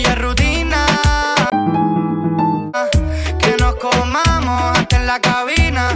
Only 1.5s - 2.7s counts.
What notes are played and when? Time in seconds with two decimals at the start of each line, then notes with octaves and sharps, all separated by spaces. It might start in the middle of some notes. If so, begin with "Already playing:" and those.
1.52 G#2 G5
1.66 E3
1.74 G#5
1.81 G#2
1.96 E3
2.10 G#2
2.24 E3
2.38 G#2 A5
2.53 D#3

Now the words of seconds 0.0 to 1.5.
ya es rutina.